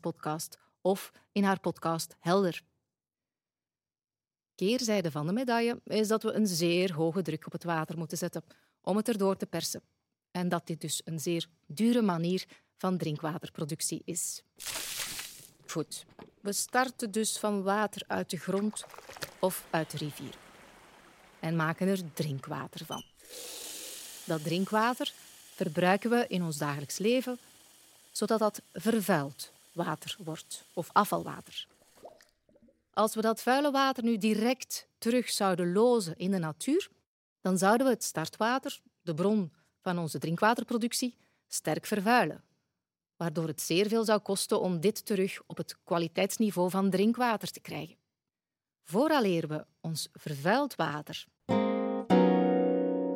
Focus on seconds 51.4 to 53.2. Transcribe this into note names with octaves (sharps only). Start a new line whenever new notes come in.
G#3 A#3 C4
F#3 B3 C#4 D#4 F4 A#4